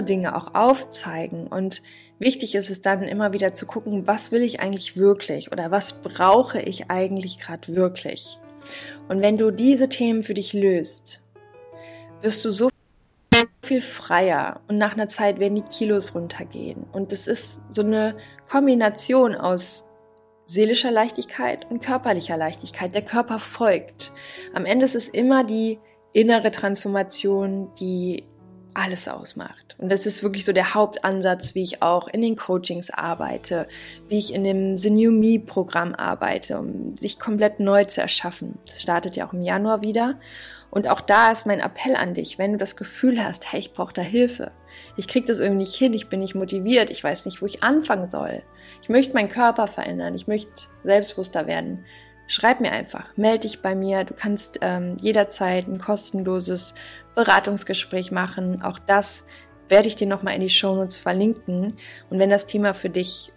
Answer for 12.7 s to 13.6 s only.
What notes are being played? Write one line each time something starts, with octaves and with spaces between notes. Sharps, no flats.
A#3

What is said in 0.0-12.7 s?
Dinge auch aufzeigen. Und Wichtig ist es dann immer wieder zu gucken, was will ich eigentlich wirklich oder was brauche ich eigentlich gerade wirklich. Und wenn du diese Themen für dich löst, wirst du so